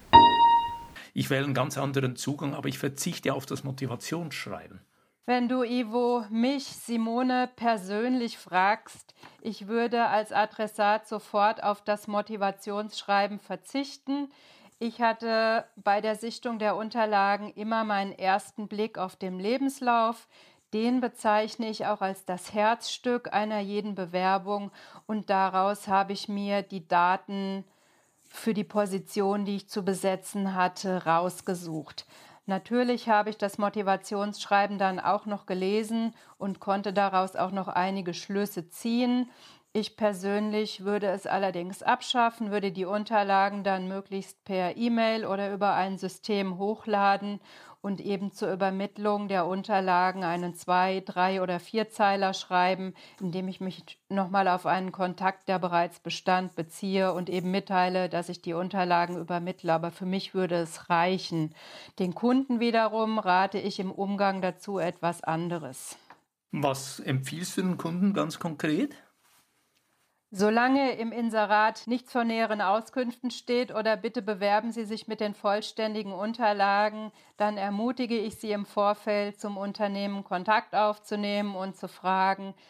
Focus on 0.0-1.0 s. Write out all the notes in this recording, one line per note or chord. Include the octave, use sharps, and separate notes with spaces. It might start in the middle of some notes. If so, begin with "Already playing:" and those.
A#5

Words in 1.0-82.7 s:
ich wähle einen ganz anderen Zugang, aber ich verzichte auf das Motivationsschreiben? Wenn du, Ivo, mich, Simone, persönlich fragst, ich würde als Adressat sofort auf das Motivationsschreiben verzichten. Ich hatte bei der Sichtung der Unterlagen immer meinen ersten Blick auf den Lebenslauf den bezeichne ich auch als das Herzstück einer jeden Bewerbung und daraus habe ich mir die Daten für die Position, die ich zu besetzen hatte, rausgesucht. Natürlich habe ich das Motivationsschreiben dann auch noch gelesen und konnte daraus auch noch einige Schlüsse ziehen. Ich persönlich würde es allerdings abschaffen, würde die Unterlagen dann möglichst per E-Mail oder über ein System hochladen und eben zur Übermittlung der Unterlagen einen zwei, drei oder vierzeiler schreiben, indem ich mich nochmal auf einen Kontakt, der bereits bestand, beziehe und eben mitteile, dass ich die Unterlagen übermittle. Aber für mich würde es reichen. Den Kunden wiederum rate ich im Umgang dazu etwas anderes. Was empfiehlst du den Kunden ganz konkret? Solange im Inserat nichts von näheren Auskünften steht oder bitte bewerben Sie sich mit den vollständigen Unterlagen, dann ermutige ich Sie im Vorfeld zum Unternehmen Kontakt aufzunehmen und zu fragen,